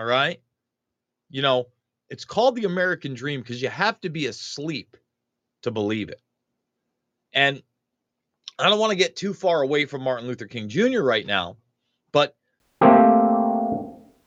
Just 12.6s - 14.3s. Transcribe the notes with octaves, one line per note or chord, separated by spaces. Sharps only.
A3 A#3 C4 G4